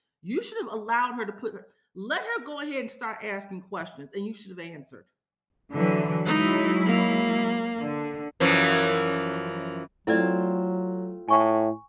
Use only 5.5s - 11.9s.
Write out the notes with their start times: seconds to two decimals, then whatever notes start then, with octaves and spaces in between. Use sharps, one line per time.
5.73 D3 E3 F#3
6.26 F#3 G#3 D#4 E4
6.86 A#3
7.79 D3
8.40 F#2 E3 F3
10.07 F#3 A3 C4 E4 F4 D5
11.28 A2 G#5 C#6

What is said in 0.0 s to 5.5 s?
You should have allowed her to put her, let her go ahead and start asking questions, and you should have answered